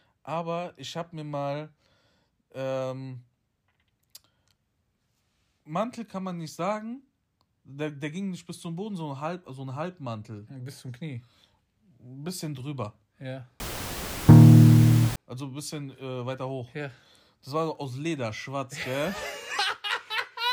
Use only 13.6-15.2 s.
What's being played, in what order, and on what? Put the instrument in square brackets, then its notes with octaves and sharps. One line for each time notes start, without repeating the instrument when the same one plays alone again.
[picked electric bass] A#2 D#3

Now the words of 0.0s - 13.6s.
Aber ich habe mir mal ähm, Mantel kann man nicht sagen. Der, der ging nicht bis zum Boden, so ein, Halb, so ein Halbmantel. Bis zum Knie. Ein bisschen drüber. Ja.